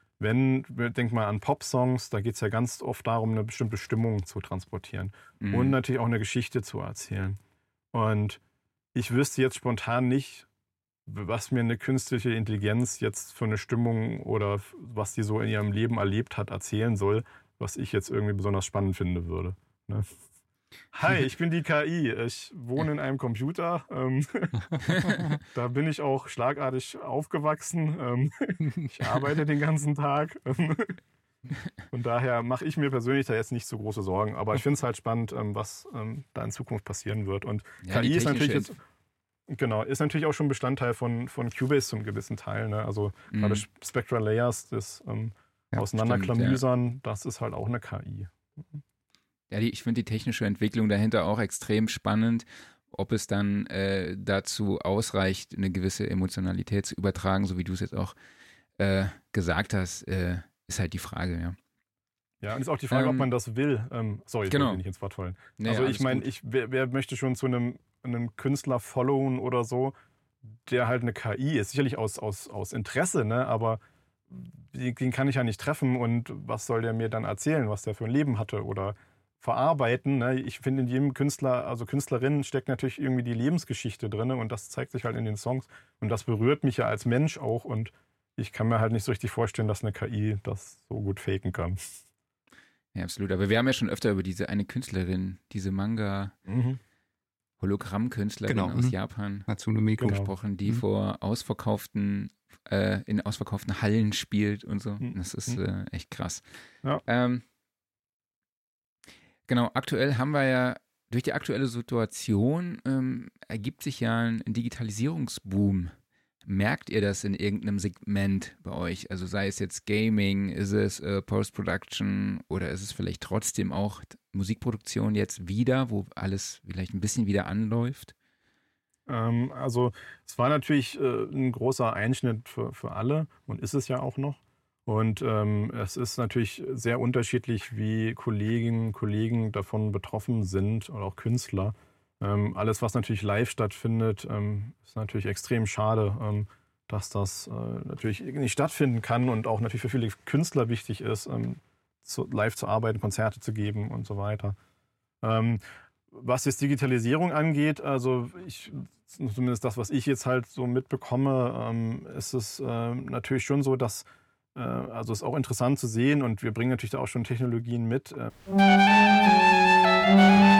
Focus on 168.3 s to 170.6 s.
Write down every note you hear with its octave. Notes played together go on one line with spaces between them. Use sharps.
G3
G5
F#5
G5
G#3 A5
G5
A5
F#3 G#5
A5
G#5
A5
E5
G3 F5
F#5
G#5
A5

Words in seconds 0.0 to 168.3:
wenn, denk mal an Pop-Songs, da geht es ja ganz oft darum, eine bestimmte Stimmung zu transportieren mhm. und natürlich auch eine Geschichte zu erzählen. Und ich wüsste jetzt spontan nicht, was mir eine künstliche Intelligenz jetzt für eine Stimmung oder was die so in ihrem Leben erlebt hat, erzählen soll, was ich jetzt irgendwie besonders spannend finde würde. Ne? Hi, ich bin die KI. Ich wohne in einem Computer. Ähm, da bin ich auch schlagartig aufgewachsen. Ähm, ich arbeite den ganzen Tag. Und daher mache ich mir persönlich da jetzt nicht so große Sorgen. Aber ich finde es halt spannend, ähm, was ähm, da in Zukunft passieren wird. Und ja, KI ist natürlich jetzt. Genau, ist natürlich auch schon Bestandteil von, von Cubase zum gewissen Teil. Ne? Also mhm. gerade Spectral Layers, das ähm, ja, Auseinanderklamüsern, ja. das ist halt auch eine KI. Ja, die, ich finde die technische Entwicklung dahinter auch extrem spannend. Ob es dann äh, dazu ausreicht, eine gewisse Emotionalität zu übertragen, so wie du es jetzt auch äh, gesagt hast, äh, ist halt die Frage, ja. Ja, und ist auch die Frage, ähm, ob man das will. Ähm, sorry, ich genau. will nicht ins Wort fallen. Nee, also ich meine, ich, wer, wer, möchte schon zu einem, einem Künstler followen oder so, der halt eine KI ist, sicherlich aus, aus, aus Interesse, ne? aber den kann ich ja nicht treffen und was soll der mir dann erzählen, was der für ein Leben hatte oder verarbeiten. Ne? Ich finde, in jedem Künstler, also Künstlerin, steckt natürlich irgendwie die Lebensgeschichte drin und das zeigt sich halt in den Songs. Und das berührt mich ja als Mensch auch und ich kann mir halt nicht so richtig vorstellen, dass eine KI das so gut faken kann. Ja, absolut. Aber wir haben ja schon öfter über diese eine Künstlerin, diese Manga. Mhm. Hologrammkünstlerin genau. aus mhm. Japan Hatsune Miku genau. gesprochen, die mhm. vor ausverkauften äh, in ausverkauften Hallen spielt und so. Mhm. Das ist mhm. äh, echt krass. Ja. Ähm, Genau, aktuell haben wir ja durch die aktuelle Situation ähm, ergibt sich ja ein Digitalisierungsboom. Merkt ihr das in irgendeinem Segment bei euch? Also sei es jetzt Gaming, ist es äh, Post-Production oder ist es vielleicht trotzdem auch Musikproduktion jetzt wieder, wo alles vielleicht ein bisschen wieder anläuft? Ähm, also es war natürlich äh, ein großer Einschnitt für, für alle und ist es ja auch noch. Und ähm, es ist natürlich sehr unterschiedlich, wie Kolleginnen und Kollegen davon betroffen sind oder auch Künstler. Ähm, alles, was natürlich live stattfindet, ähm, ist natürlich extrem schade, ähm, dass das äh, natürlich nicht stattfinden kann und auch natürlich für viele Künstler wichtig ist, ähm, zu, live zu arbeiten, Konzerte zu geben und so weiter. Ähm, was jetzt Digitalisierung angeht, also ich, zumindest das, was ich jetzt halt so mitbekomme, ähm, ist es äh, natürlich schon so, dass äh, also ist auch interessant zu sehen und wir bringen natürlich da auch schon Technologien mit,